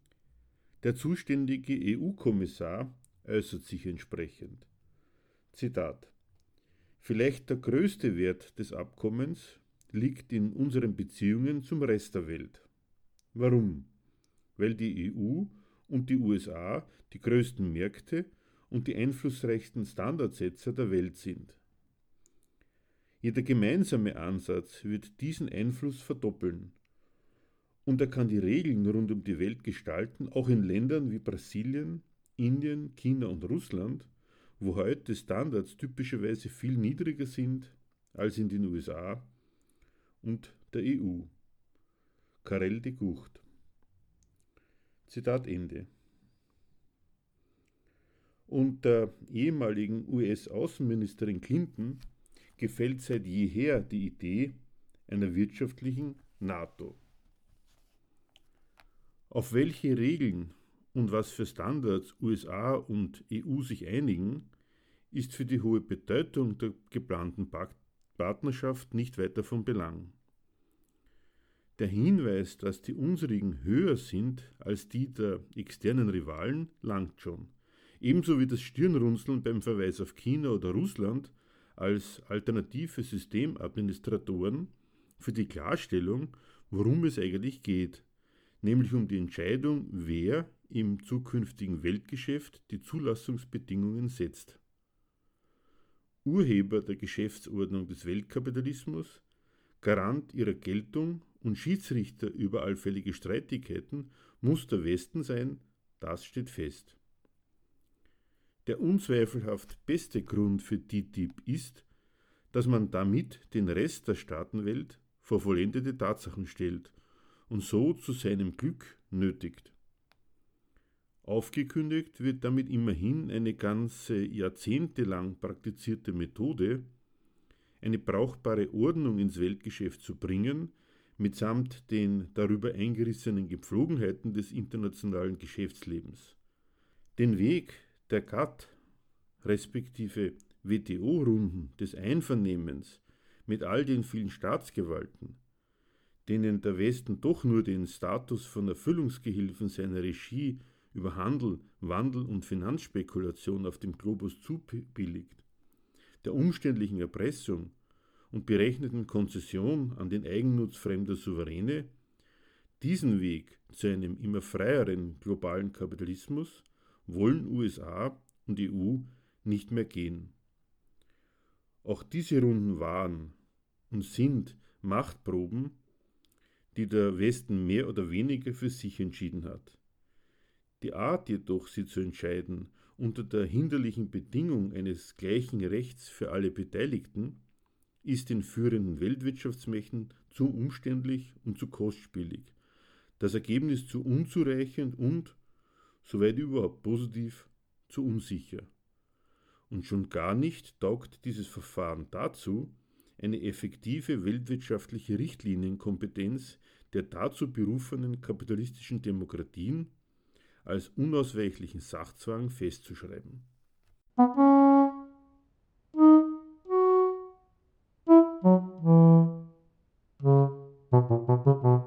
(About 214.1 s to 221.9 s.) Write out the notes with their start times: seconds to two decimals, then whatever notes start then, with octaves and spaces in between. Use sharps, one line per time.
214.19 B3
214.37 C#4
215.96 D#4
216.68 F#4
218.09 E4
218.44 F#3
218.80 E3
220.22 C#3
220.93 B2
221.10 A#2
221.28 B2
221.46 C#3
221.64 B2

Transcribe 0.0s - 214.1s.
Der zuständige EU-Kommissar äußert sich entsprechend. Zitat Vielleicht der größte Wert des Abkommens liegt in unseren Beziehungen zum Rest der Welt. Warum? Weil die EU und die USA die größten Märkte und die einflussreichsten Standardsetzer der Welt sind. Jeder gemeinsame Ansatz wird diesen Einfluss verdoppeln. Und er kann die Regeln rund um die Welt gestalten, auch in Ländern wie Brasilien, Indien, China und Russland, wo heute Standards typischerweise viel niedriger sind als in den USA und der EU. Karel de Gucht. Zitat Ende. Und der ehemaligen US-Außenministerin Clinton gefällt seit jeher die Idee einer wirtschaftlichen NATO. Auf welche Regeln und was für Standards USA und EU sich einigen, ist für die hohe Bedeutung der geplanten Partnerschaft nicht weiter von Belang. Der Hinweis, dass die unsrigen höher sind als die der externen Rivalen, langt schon ebenso wie das Stirnrunzeln beim Verweis auf China oder Russland als alternative Systemadministratoren für die Klarstellung, worum es eigentlich geht, nämlich um die Entscheidung, wer im zukünftigen Weltgeschäft die Zulassungsbedingungen setzt. Urheber der Geschäftsordnung des Weltkapitalismus, Garant ihrer Geltung und Schiedsrichter über allfällige Streitigkeiten muss der Westen sein, das steht fest. Der unzweifelhaft beste Grund für TTIP ist, dass man damit den Rest der Staatenwelt vor vollendete Tatsachen stellt und so zu seinem Glück nötigt. Aufgekündigt wird damit immerhin eine ganze jahrzehntelang praktizierte Methode, eine brauchbare Ordnung ins Weltgeschäft zu bringen, mitsamt den darüber eingerissenen Gepflogenheiten des internationalen Geschäftslebens. Den Weg der GATT respektive WTO-Runden des Einvernehmens mit all den vielen Staatsgewalten, denen der Westen doch nur den Status von Erfüllungsgehilfen seiner Regie über Handel, Wandel und Finanzspekulation auf dem Globus zubilligt, der umständlichen Erpressung und berechneten Konzession an den Eigennutz fremder Souveräne, diesen Weg zu einem immer freieren globalen Kapitalismus wollen USA und EU nicht mehr gehen. Auch diese Runden waren und sind Machtproben, die der Westen mehr oder weniger für sich entschieden hat. Die Art jedoch, sie zu entscheiden, unter der hinderlichen Bedingung eines gleichen Rechts für alle Beteiligten, ist den führenden Weltwirtschaftsmächten zu umständlich und zu kostspielig, das Ergebnis zu unzureichend und, soweit überhaupt positiv, zu unsicher. Und schon gar nicht taugt dieses Verfahren dazu, eine effektive weltwirtschaftliche Richtlinienkompetenz der dazu berufenen kapitalistischen Demokratien als unausweichlichen Sachzwang festzuschreiben.